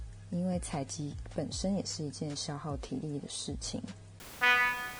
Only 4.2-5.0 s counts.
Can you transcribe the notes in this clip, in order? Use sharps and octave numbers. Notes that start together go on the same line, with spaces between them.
B3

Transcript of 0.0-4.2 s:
因为采集本身也是一件消耗体力的事情。